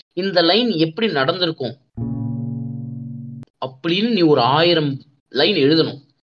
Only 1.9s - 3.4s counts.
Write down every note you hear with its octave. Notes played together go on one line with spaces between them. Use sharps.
A#2 C#3